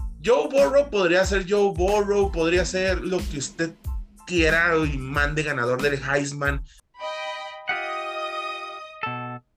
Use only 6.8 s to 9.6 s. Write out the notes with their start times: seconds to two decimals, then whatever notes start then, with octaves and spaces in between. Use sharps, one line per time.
6.99 D#5 G5 B5
7.69 F4 G4 D#5 F#5 D#6
9.03 B2 A4